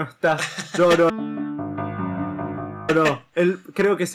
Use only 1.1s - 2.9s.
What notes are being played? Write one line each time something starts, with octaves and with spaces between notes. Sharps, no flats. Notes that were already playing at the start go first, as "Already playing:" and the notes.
Already playing: A3
D3
D3
G#1
G#1
F#2
D3
G#1
G#1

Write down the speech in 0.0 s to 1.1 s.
está? No, no,